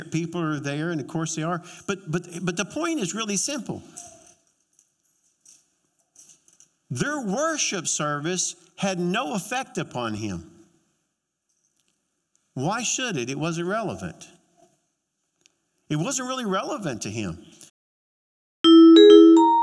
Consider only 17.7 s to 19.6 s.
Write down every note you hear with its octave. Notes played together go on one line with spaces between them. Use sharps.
E4
G#4
E4
A#5